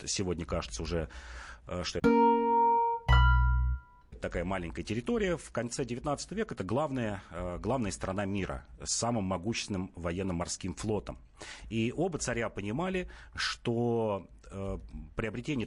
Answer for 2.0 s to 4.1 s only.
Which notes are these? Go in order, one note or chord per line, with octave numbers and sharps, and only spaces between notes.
A#3 C#4 A#4
B1 B5 F6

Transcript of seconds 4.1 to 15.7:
это такая маленькая территория. В конце XIX века это главная, э, главная страна мира с самым могущественным военно-морским флотом. И оба царя понимали, что э, приобретение